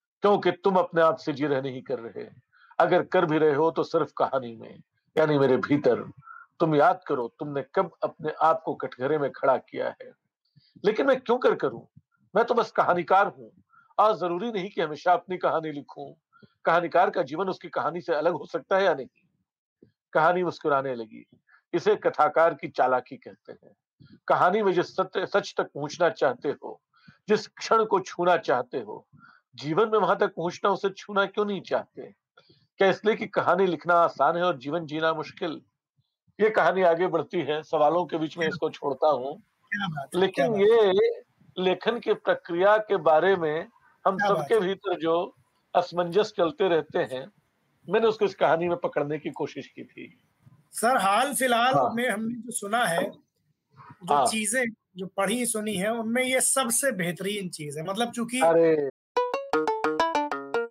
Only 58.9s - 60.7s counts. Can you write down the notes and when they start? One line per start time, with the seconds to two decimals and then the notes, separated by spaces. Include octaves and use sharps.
59.17 B4
59.34 C#5
59.53 D#3
59.67 A4
59.84 D#3
60.00 E4
60.15 D4
60.31 C#3
60.54 A#3